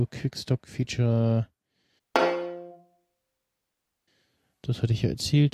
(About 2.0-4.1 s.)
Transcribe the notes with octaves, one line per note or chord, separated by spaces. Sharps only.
F3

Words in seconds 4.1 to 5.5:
Das hatte ich ja erzählt.